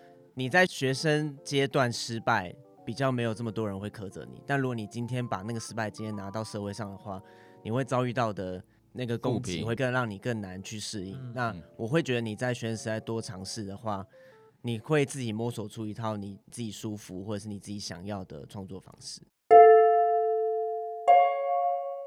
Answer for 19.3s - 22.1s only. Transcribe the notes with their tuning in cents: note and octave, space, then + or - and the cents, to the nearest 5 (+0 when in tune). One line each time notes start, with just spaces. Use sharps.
A4 +0 F5 +0
C#5 +0 F5 +20 C#6 +0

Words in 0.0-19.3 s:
你在学生阶段失败，比较没有这么多人会苛责你。但如果你今天把那个失败经验拿到社会上的话，你会遭遇到的那个攻击会更让你更难去适应。那我会觉得你在学生时代多尝试的话，你会自己摸索出一套你自己舒服或者是你自己想要的创作方式。